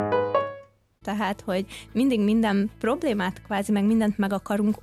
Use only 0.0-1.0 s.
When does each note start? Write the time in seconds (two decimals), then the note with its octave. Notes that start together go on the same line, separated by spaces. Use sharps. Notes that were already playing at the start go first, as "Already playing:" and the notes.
Already playing: G#2 G#3
0.12 B4
0.35 C#5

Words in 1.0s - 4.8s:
tehát, hogy mindig minden problémát kvázi meg mindent meg akarunk